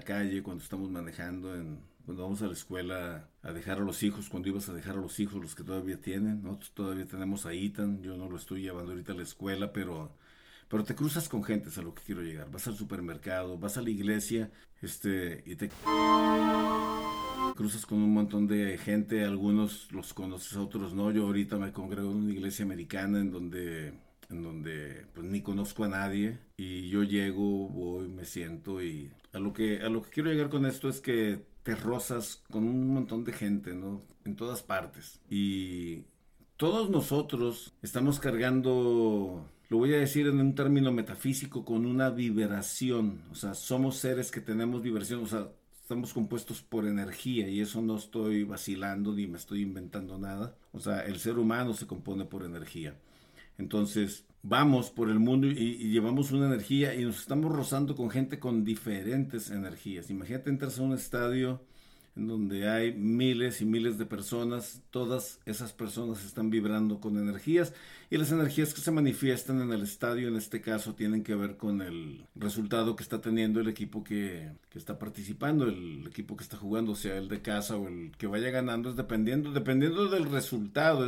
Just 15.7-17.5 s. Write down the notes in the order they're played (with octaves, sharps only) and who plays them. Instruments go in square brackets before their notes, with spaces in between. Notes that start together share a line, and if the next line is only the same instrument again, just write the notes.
[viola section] A3 D#4 A4 [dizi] C6
[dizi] C6
C#6
C6
[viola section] C4 F#4 C5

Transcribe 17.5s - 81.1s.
cruzas con un montón de gente, algunos los conoces, otros no, yo ahorita me congrego en una iglesia americana en donde en donde pues ni conozco a nadie y yo llego, voy, me siento y a lo que a lo que quiero llegar con esto es que te rozas con un montón de gente, ¿no? En todas partes. Y todos nosotros estamos cargando, lo voy a decir en un término metafísico, con una vibración. O sea, somos seres que tenemos vibración, o sea, estamos compuestos por energía y eso no estoy vacilando ni me estoy inventando nada. O sea, el ser humano se compone por energía. Entonces, vamos por el mundo y, llevamos una energía y nos estamos rozando con gente con diferentes energías. Imagínate entras a un estadio en donde hay miles y miles de personas, todas esas personas están vibrando con energías y las energías que se manifiestan en el estadio en este caso tienen que ver con el resultado que está teniendo el equipo que, que está participando, el equipo que está jugando, sea el de casa o el que vaya ganando, es dependiendo, dependiendo del resultado,